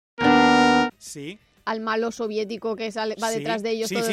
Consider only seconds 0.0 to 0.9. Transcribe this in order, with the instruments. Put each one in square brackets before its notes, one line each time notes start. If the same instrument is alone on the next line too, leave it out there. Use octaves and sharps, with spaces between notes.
[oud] D#2 D4 [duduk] B3 [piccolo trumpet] A#4